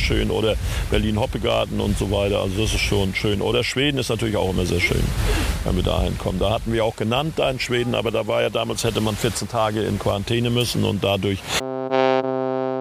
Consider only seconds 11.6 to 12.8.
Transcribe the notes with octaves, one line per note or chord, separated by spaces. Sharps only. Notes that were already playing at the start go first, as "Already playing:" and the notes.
Already playing: C3
C3
C3